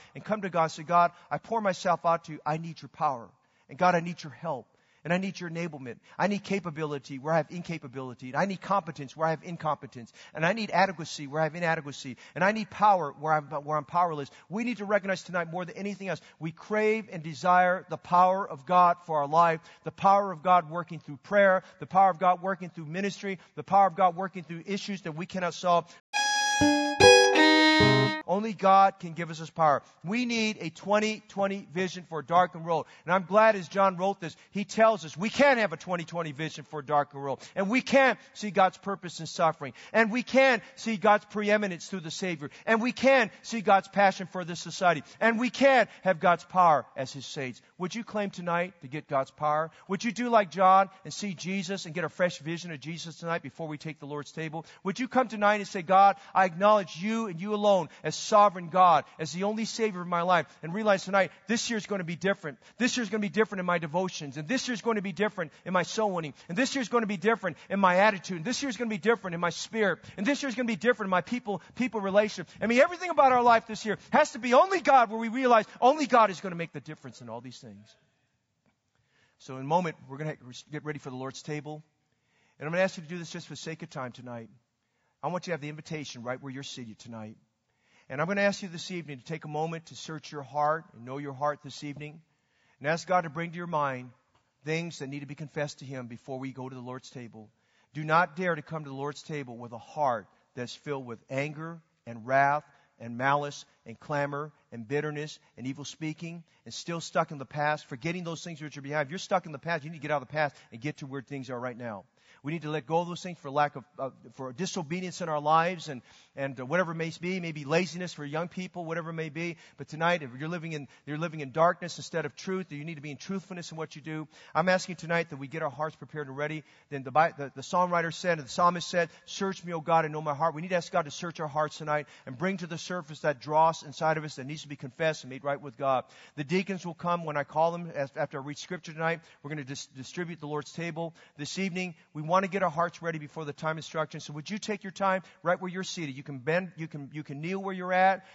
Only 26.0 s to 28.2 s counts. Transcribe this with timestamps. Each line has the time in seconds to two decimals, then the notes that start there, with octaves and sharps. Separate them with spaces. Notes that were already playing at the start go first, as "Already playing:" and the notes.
26.14 G#5
26.61 D4
27.00 G4 B4 G#5
27.35 D#4
27.80 C3 G#3